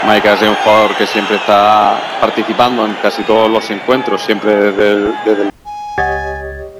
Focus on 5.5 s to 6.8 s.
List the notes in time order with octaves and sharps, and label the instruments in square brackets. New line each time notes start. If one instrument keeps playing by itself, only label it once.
[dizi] G#5
[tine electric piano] C#2 G#6 A6 [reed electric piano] G4 C#5 D#5 [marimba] F#5